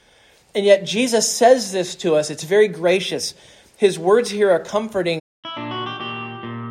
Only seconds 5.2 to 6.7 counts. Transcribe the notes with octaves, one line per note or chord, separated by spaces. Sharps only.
E4
A#2 D4
F#4
G4
A#2 G4
A#2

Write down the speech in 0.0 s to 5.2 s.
And yet Jesus says this to us. It's very gracious. His words here are comforting.